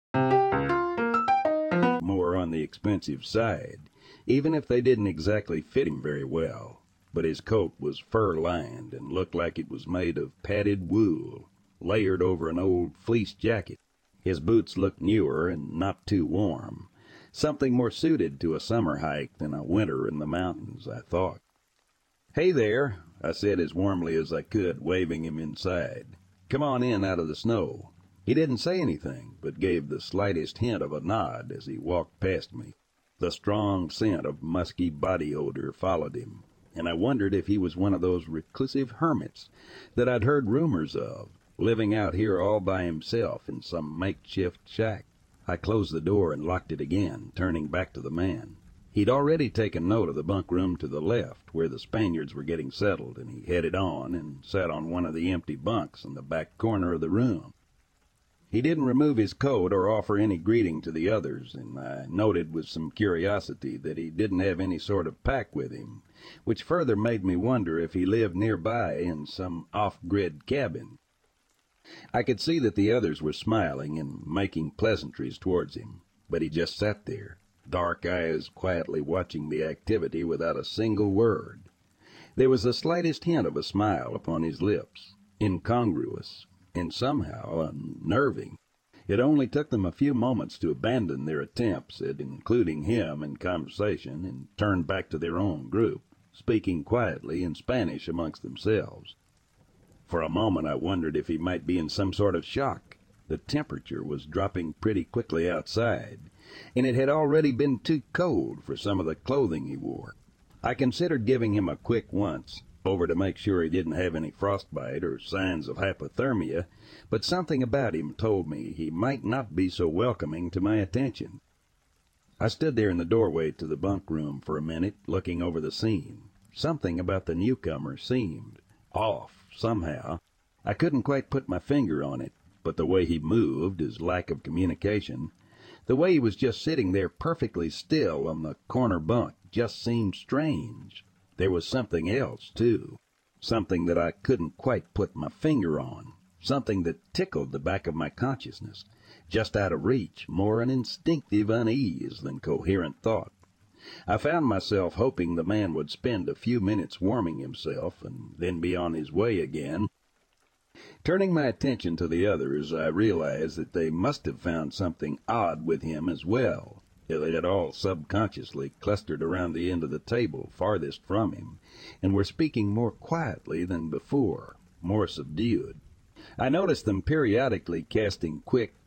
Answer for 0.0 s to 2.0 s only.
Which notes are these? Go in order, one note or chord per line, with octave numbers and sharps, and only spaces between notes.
C3
G4
C#2
F4
A#3
E6
G5
D#4
F3
B3